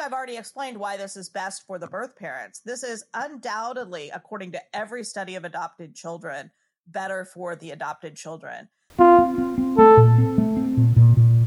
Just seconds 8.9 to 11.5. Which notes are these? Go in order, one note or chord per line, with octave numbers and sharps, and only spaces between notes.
C4 F4
C4
C4
C4
A3 A4
A#2
C4
A3
C4
A#2
A#2
A#2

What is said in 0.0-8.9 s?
I've already explained why this is best for the birth parents. This is undoubtedly, according to every study of adopted children, better for the adopted children.